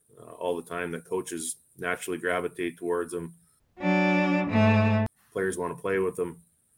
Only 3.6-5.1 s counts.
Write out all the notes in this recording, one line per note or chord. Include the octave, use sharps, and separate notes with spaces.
F#3 D4
G#2 A3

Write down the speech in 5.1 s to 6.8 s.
Players want to play with him.